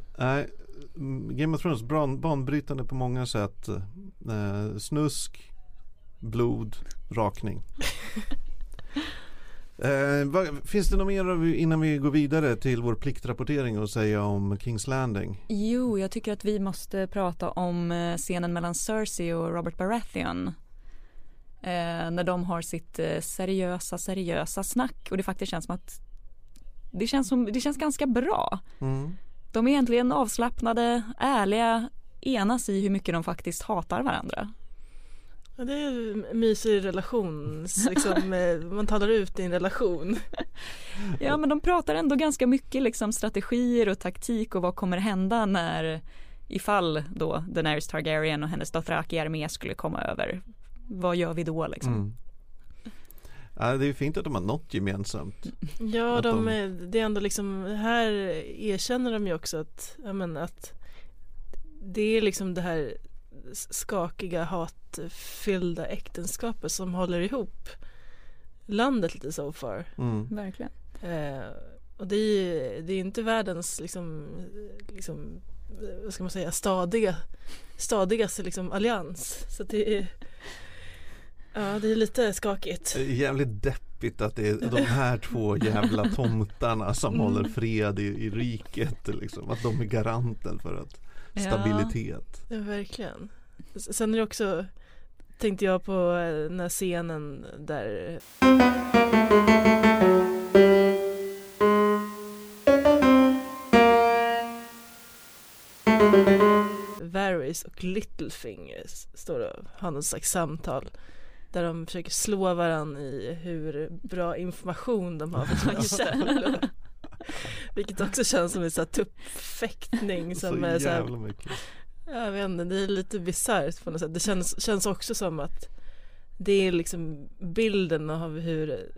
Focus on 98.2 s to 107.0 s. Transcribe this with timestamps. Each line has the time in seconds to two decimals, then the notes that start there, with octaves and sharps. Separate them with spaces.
98.42 C4
98.60 B3
98.94 A#3
99.13 A3
99.31 G#3
99.47 A3
99.65 A3
99.83 A3
100.01 F#3
100.55 G3
101.61 G#3
102.67 C#4
102.85 D4
103.02 C4
103.73 A#3
105.87 A3
106.00 G#3
106.13 G3
106.27 G3
106.40 G#3